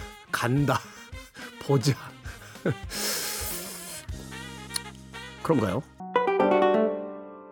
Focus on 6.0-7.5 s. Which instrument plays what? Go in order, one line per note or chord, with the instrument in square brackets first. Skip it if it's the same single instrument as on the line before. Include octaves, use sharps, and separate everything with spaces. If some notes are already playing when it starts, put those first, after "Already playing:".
Already playing: [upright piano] F#3 F#4
[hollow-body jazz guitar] B4
G4
[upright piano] G3 D4 A4 C5 [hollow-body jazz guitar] G4
[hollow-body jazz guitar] F#4
F#4
A3